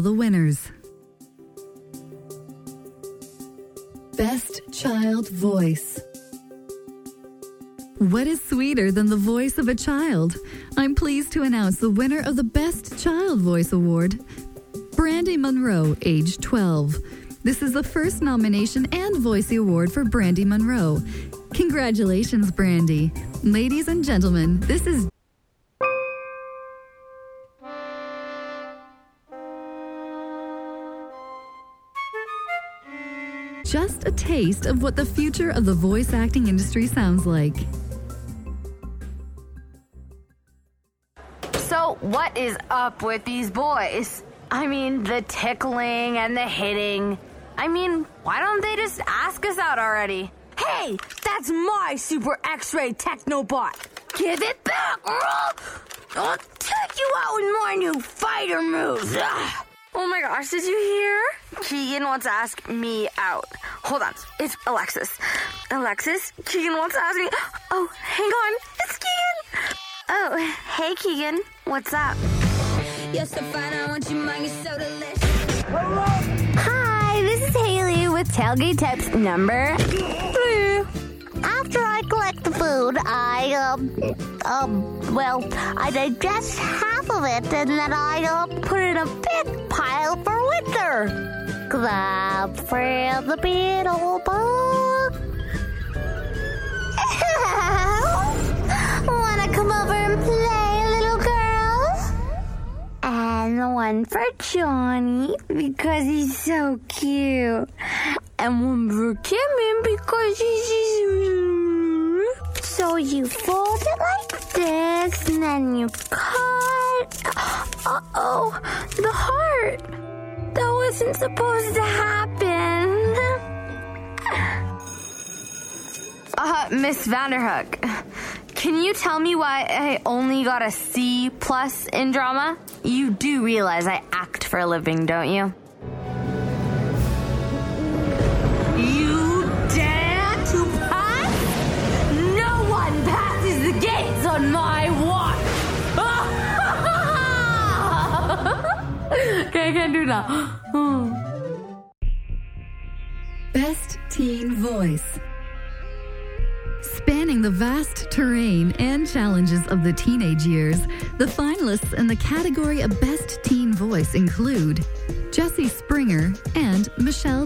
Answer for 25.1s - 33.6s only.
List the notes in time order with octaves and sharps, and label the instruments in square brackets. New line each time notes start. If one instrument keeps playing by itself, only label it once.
[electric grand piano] C5 D6 D#7
[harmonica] C4 D4
[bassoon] C4 [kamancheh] D#4
[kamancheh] C6
[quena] C#6
A4
D#6
F5
[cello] C#4 D4